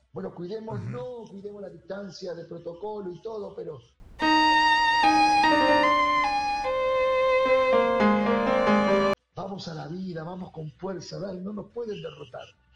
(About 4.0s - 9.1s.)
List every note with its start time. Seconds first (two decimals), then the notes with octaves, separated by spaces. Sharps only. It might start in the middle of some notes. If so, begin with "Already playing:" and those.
4.21 D#4 A#5
5.03 D#4 G#5
5.43 D#4 A#5
5.51 D4
5.61 C4
5.68 D4
5.84 C6
6.24 G#5
6.64 C5
7.46 C4
7.73 A#3
8.00 G#3
8.26 A#3 D5
8.47 C4
8.67 G#3
8.88 G3